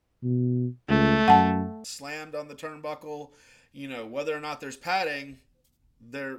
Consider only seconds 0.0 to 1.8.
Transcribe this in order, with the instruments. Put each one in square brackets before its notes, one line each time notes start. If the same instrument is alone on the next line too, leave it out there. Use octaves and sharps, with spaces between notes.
[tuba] B2
[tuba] C#2 [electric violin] A3
[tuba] F#2 [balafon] F#5 A5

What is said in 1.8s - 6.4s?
slammed on the turnbuckle, you know, whether or not there's padding, they're